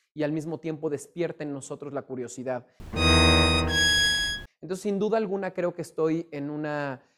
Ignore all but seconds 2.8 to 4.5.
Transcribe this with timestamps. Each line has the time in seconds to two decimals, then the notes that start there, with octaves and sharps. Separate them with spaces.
2.95 E2 D#3 D#6
3.70 G#6